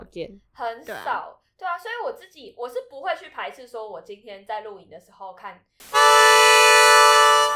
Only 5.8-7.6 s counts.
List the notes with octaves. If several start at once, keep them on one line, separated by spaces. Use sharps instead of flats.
A4 B4 D5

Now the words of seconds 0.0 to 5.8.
见。很少，对啊，所以我自己我是不会去排斥说，我今天在露营的时候看